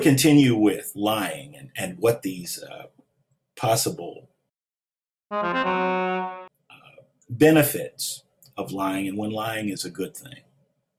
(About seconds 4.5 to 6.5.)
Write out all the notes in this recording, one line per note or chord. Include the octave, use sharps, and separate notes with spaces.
G#3
F3
C4
F#3